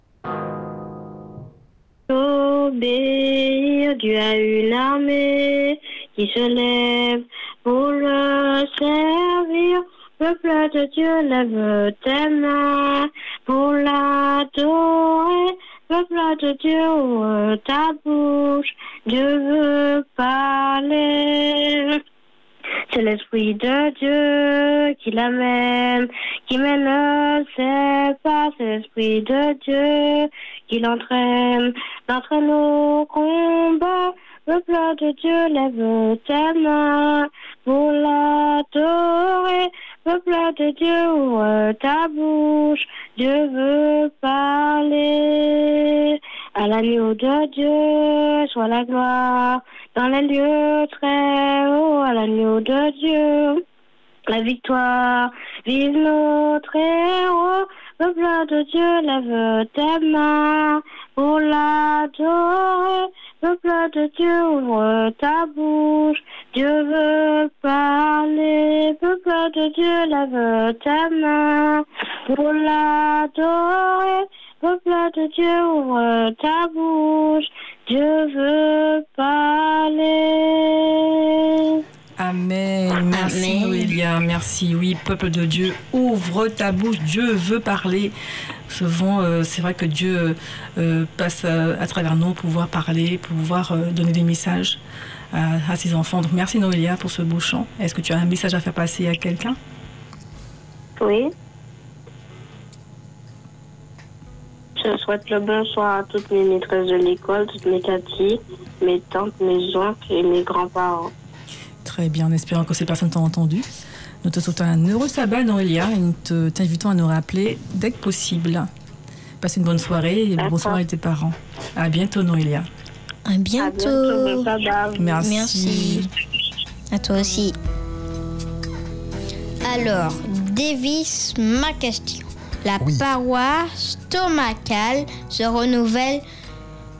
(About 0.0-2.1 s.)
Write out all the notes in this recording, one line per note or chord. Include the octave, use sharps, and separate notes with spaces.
G#2 B2 D#3 F3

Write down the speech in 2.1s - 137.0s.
obéir. Dieu a une armée qui se lève pour le servir. Peuple de Dieu, lève tes mains pour l'adorer. Peuple de Dieu, ouvre ta bouche. Dieu veut parler. C'est l'Esprit de Dieu qui l'amène, qui mène ses pas. C'est l'Esprit de Dieu qui l'entraîne, l'entraîne au combat. Le plat de Dieu lève tes mains pour l'adorer. Le plat de Dieu ouvre ta bouche. Dieu veut parler. À l'agneau de Dieu soit la gloire dans les lieux très hauts. À l'agneau de Dieu la victoire. Vive notre héros. Le de Dieu lève tes mains pour l'adorer. Le de Dieu ouvre ta bouche. Dieu veut parler. Le de Dieu lève tes mains pour l'adorer. Le de Dieu ouvre ta bouche. Dieu veut parler. Amen. Merci Amen. Noélia. Merci. Oui, peuple de Dieu, ouvre ta bouche. Dieu veut parler. Souvent, euh, c'est vrai que Dieu euh, passe euh, à travers nous pour pouvoir parler, pour pouvoir euh, donner des messages à, à ses enfants. Donc, merci Noélia pour ce beau chant. Est-ce que tu as un message à faire passer à quelqu'un? Oui. Je souhaite le bonsoir à toutes mes maîtresses de l'école, toutes mes tatis, mes tantes, mes oncles et mes grands-parents. Très bien, en espérant que ces personnes t'ont entendu. Nous te souhaitons un heureux sabbat, Noélia, et nous te- t'invitons à nous rappeler dès que possible. Passe une bonne soirée et bonsoir à tes parents. À bientôt, Noélia. À À bientôt. Merci. Merci. À toi aussi. Alors, Davis, ma question. La Oui. paroi stomacale se renouvelle